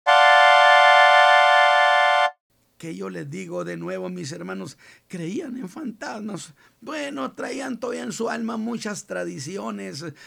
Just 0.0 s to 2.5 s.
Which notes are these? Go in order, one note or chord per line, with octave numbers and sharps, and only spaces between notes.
D5 F5 F#5 A5 C6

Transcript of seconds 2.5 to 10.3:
Que yo les digo de nuevo, mis hermanos, creían en fantasmas. Bueno, traían todavía en su alma muchas tradiciones